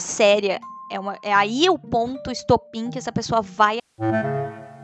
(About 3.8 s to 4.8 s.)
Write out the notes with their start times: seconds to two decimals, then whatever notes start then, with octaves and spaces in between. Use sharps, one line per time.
4.00 A2
4.11 A3
4.23 C#3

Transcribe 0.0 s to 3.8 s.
séria, é, uma, é aí o ponto estopim que essa pessoa vai